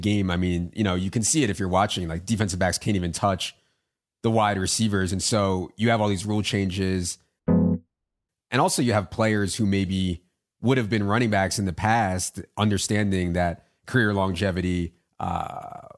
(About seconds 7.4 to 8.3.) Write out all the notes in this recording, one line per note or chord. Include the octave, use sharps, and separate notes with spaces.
F#2 F3 G#3 B3